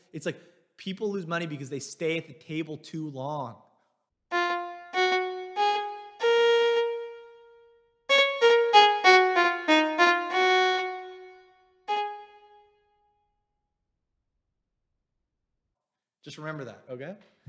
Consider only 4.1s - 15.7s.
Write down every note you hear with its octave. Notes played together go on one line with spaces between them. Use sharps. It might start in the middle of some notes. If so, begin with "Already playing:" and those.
F4
F#4
G#4
A#4
C#5
A#4
G#4
F#4
F4
D#4
F4
F#4
G#4